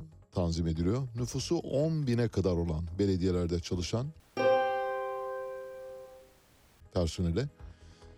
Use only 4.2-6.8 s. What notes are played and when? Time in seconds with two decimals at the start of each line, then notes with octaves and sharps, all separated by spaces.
4.37 G4 C5